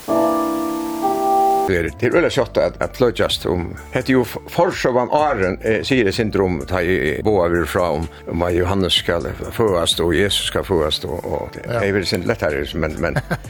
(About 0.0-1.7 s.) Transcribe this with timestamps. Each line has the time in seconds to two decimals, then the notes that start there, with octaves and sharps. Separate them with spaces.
0.08 E3 A#3 D4 D5
1.02 G4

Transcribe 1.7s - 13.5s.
vi det är väldigt schysst att att just om heter ju Forsa van Aren säger det syndrom ta i boa vi från om vad Johannes ska föras då Jesus ska föras då och det är väl sen lättare men men